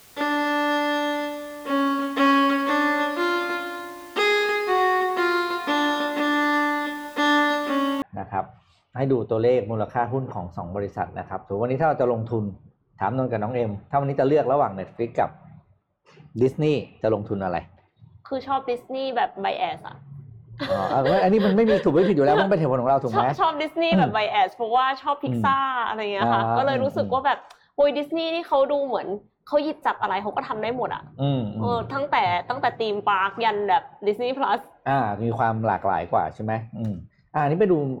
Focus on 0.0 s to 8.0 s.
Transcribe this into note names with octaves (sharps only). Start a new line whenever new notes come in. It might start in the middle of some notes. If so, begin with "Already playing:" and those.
D4
C#4
C#4
D4
F4
G#4
F#4
F4
D4
D4
D4
C#4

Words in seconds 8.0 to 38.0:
นะครับให้ดูตัวเลขมูลค่าหุ้นของสองบริษัทนะครับถือวันนี้ถ้าเราจะลงทุน ถามนนกับน้องเอ็ม ถ้าวันนี้จะเลือกระหว่าง Netflix กับ Disney จะลงทุนอะไร คือชอบดิสนีย์แบบ bias อะ อ๋ออันนี้มันไม่มีถูกไม่ผิดอยู่แล้วมันเป็นเหตุผลของเราถูกไหมชอบดิสนีย์แบบ bias เพราะว่าชอบพิกซ่าอะไรเงี้ยค่ะ ก็เลยรู้สึกว่าแบบ โอ้ยดิสนีย์นี่เขาดูเหมือนเขาหยิบจับอะไรเขาก็ทำได้หมดอะ เออตั้งแต่ตั้งแต่ theme park ยันแบบ Disney Plusอ่า มีความหลากหลายกว่าใช่ไหมอืม อ่านี้ไปดู